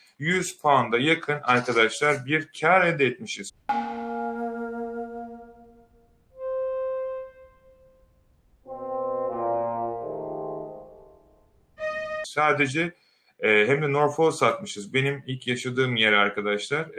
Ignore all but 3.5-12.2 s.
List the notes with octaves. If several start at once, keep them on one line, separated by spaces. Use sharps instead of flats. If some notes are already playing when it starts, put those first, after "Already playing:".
A#3 G#5
C5
B2 C4
A#2
D#3 F3 G#3 A3 G4
D#5